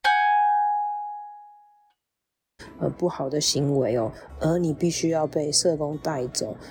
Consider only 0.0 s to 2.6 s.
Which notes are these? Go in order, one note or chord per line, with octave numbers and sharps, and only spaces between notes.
F#5 G#5 G6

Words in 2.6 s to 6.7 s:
呃不好的行为哦，而你必须要被社工带走，